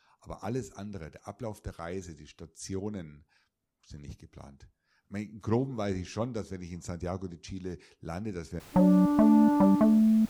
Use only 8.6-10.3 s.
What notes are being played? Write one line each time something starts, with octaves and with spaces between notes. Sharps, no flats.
F#3 D4
A3
G3
A3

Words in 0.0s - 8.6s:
Aber alles andere, der Ablauf der Reise, die Stationen sind nicht geplant. Im Groben weiß ich schon, dass wenn ich in Santiago de Chile lande, dass wir